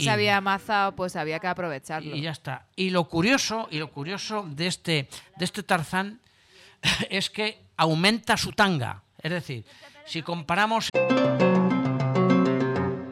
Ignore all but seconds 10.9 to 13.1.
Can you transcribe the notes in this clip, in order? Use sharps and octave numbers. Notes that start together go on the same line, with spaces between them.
C2 C5
C4
D5
C3
F#3 C5
C2
C4
C3
C3
F#3
C4
C3
C3
F#2